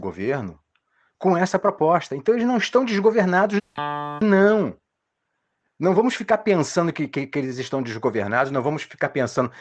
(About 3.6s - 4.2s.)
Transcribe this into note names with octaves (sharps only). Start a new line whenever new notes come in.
D3